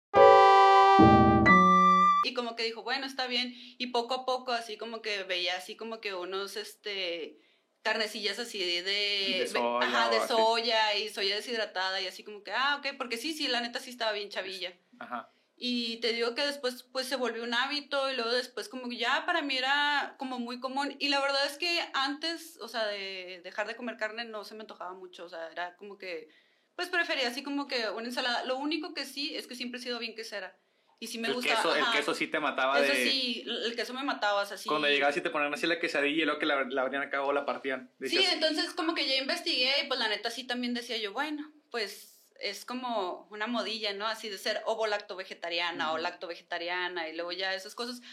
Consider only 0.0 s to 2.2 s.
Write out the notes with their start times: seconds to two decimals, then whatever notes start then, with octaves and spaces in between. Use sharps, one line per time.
0.16 G4 A4 B4 C#5 B5
0.99 E1 A1
1.46 F#3 D6 B6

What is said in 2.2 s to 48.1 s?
Y como que dijo, bueno, está bien. Y poco a poco, así como que veía así como que unos, este, carnecillas así de... De soya ajá, de así. soya y soya deshidratada y así como que, ah, ok, porque sí, sí, la neta sí estaba bien chavilla. Ajá. Y te digo que después pues se volvió un hábito y luego después como que ya para mí era como muy común. Y la verdad es que antes, o sea, de dejar de comer carne no se me antojaba mucho. O sea, era como que, pues prefería así como que una ensalada. Lo único que sí es que siempre he sido bien quesera. Y sí me el, gusta. queso, el queso sí te mataba Eso de... sí, el queso me mataba, o sea, sí. Cuando llegabas y te ponían así la quesadilla y luego que la, la abrían acá o la partían. Sí, entonces como que ya investigué y pues la neta sí también decía yo, bueno, pues es como una modilla, ¿no? Así de ser ovo lacto vegetariana o lacto vegetariana y luego ya esas cosas.